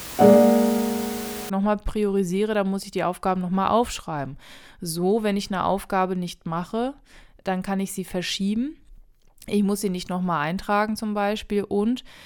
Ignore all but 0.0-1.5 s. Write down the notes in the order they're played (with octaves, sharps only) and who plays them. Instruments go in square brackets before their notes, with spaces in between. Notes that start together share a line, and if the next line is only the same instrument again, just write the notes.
[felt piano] G#3 A#3 D5 F#5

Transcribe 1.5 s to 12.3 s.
nochmal priorisiere, dann muss ich die Aufgaben nochmal aufschreiben. So, wenn ich eine Aufgabe nicht mache, dann kann ich sie verschieben. Ich muss sie nicht nochmal eintragen zum Beispiel und